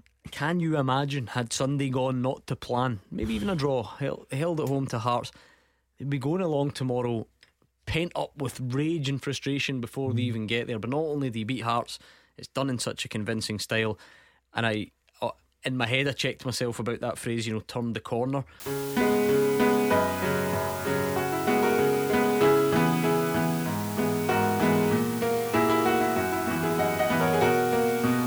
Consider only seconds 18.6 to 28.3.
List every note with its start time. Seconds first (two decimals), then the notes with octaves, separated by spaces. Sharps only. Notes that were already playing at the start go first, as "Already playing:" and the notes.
18.66 C#3
18.97 G#3 B3
19.29 C#3
19.60 G#3 B3
19.90 F#2 B4 D#5
20.22 C#3 F#3
20.53 F#2
20.85 C#3 F#3
21.16 C#3 F#4
21.32 E4
21.47 G#3 B3 F#4
21.63 F#4 A#4
21.79 C#3
22.10 G#3 B3
22.40 C#3 E4 G#4
22.72 E3 B3
23.03 C#3 E4 G#4
23.34 E3 B3
23.66 G#2
23.97 E3 G#3 B3
24.29 G#2 F#4 A#4
24.60 E3 G#3 B3
24.91 A#2
25.22 A#3
25.53 A#2 E4 G#4
25.69 E4 G#4
25.85 A#3 F#4
26.00 E4
26.16 F#2 F#4
26.32 E4
26.47 E3 B3 F#4
26.63 E4 G#4
26.78 F#2 D#5 F#5
26.99 D#5 F#5
27.10 E3 B3
27.20 A#4 C#5
27.34 G#4
27.41 B2 F#4 A#4
27.72 A#3
28.04 B2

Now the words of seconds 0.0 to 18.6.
Can you imagine had Sunday gone not to plan, maybe even a draw, held, held at home to Hearts, they'd be going along tomorrow pent up with rage and frustration before they even get there. But not only do you beat Hearts, it's done in such a convincing style. And I, uh, in my head, I checked myself about that phrase, you know, turned the corner,